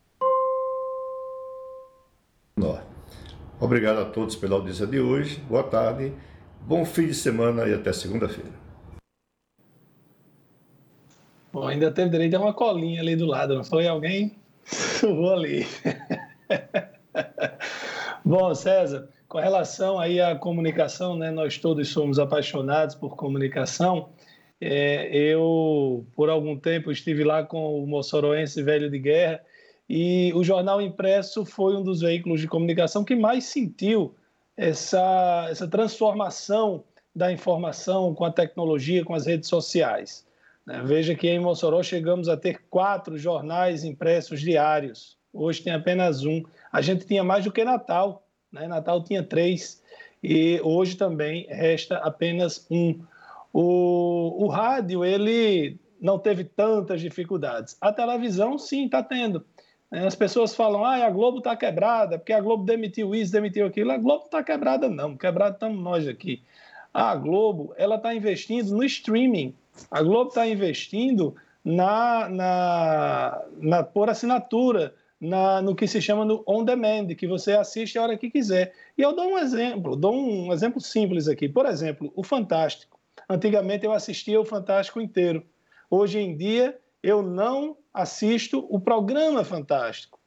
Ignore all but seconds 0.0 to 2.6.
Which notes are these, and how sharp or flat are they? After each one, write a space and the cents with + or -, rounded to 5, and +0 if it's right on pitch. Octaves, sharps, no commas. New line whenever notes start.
C5 +0 C6 +0